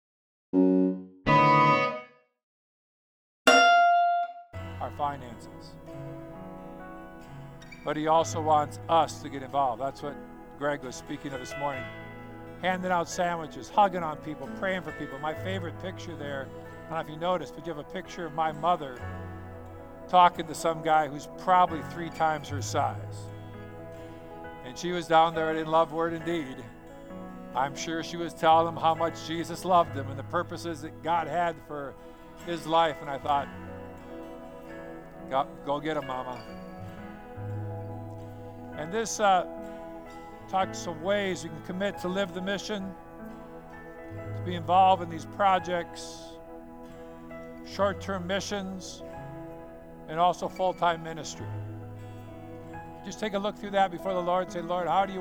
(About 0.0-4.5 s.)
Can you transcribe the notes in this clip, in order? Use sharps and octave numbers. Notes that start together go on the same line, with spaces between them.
F#2
A2 D3 D#3 B3 C#5 D#5 B5
F5